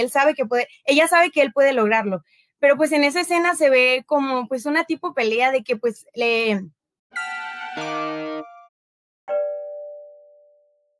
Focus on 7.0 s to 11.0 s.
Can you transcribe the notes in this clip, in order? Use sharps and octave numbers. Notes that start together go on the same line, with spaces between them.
F#5 G5 A5 F6 B6
D#4 A#4 F5 D6
B4 D5 G5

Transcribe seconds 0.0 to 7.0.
él sabe que puede, ella sabe que él puede lograrlo. Pero pues en esa escena se ve como pues una tipo pelea de que pues le,